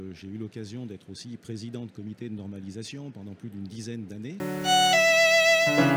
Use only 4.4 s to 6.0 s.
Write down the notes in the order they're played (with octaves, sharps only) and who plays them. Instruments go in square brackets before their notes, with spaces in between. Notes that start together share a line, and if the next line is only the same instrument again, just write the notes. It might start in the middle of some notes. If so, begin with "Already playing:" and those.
Already playing: [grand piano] D3 F#3
[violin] F#5
E5
[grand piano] D3
C#3 E3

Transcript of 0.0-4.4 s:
j'ai eu l'occasion d'être aussi président de comité de normalisation pendant plus d'une dizaine d'années